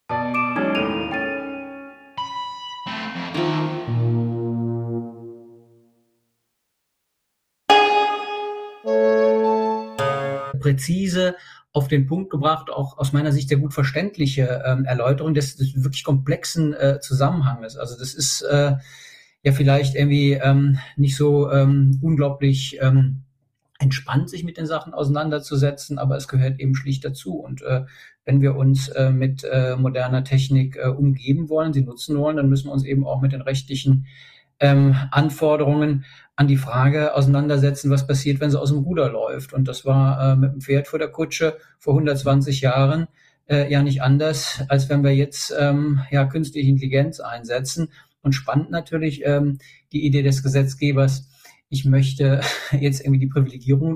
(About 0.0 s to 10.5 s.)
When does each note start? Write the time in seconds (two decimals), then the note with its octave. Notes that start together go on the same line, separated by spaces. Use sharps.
0.09 B2 D5 A5
0.34 D6 D7 E7
0.56 F#3 G#3 C#4 D#4 G#6
0.75 D#2 A2 D#7 F7
1.11 C#4 G5 A6 D#7
2.18 B5
2.86 A3 C4
3.15 F2
3.34 D#3 F3 A#3 E5
3.87 A#2
7.70 G#4
8.86 A3 C#5
9.43 A5
9.98 C#3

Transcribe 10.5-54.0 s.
präzise auf den Punkt gebracht, auch aus meiner Sicht sehr gut verständliche ähm, Erläuterung des, des wirklich komplexen äh, Zusammenhanges. Also das ist äh, ja vielleicht irgendwie ähm, nicht so ähm, unglaublich ähm, entspannt, sich mit den Sachen auseinanderzusetzen, aber es gehört eben schlicht dazu. Und äh, wenn wir uns äh, mit äh, moderner Technik äh, umgeben wollen, sie nutzen wollen, dann müssen wir uns eben auch mit den rechtlichen ähm, Anforderungen an die Frage auseinandersetzen, was passiert, wenn sie aus dem Ruder läuft. Und das war äh, mit dem Pferd vor der Kutsche vor 120 Jahren äh, ja nicht anders, als wenn wir jetzt ähm, ja künstliche Intelligenz einsetzen. Und spannend natürlich ähm, die Idee des Gesetzgebers, ich möchte jetzt irgendwie die Privilegierungen